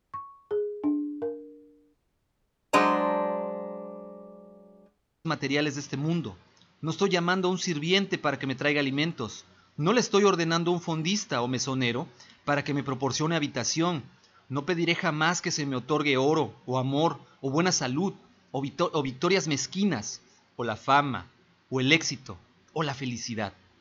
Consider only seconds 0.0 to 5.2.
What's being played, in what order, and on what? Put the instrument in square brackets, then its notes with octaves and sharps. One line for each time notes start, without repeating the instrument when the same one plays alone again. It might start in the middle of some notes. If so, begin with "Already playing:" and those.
[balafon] C#6
G#4
D4
A#4
[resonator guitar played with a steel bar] F#3 G#3 D4 C5 A#5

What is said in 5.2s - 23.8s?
materiales de este mundo. No estoy llamando a un sirviente para que me traiga alimentos. No le estoy ordenando a un fondista o mesonero para que me proporcione habitación. No pediré jamás que se me otorgue oro, o amor, o buena salud, o, victorias mezquinas, o la fama, o el éxito, o la felicidad.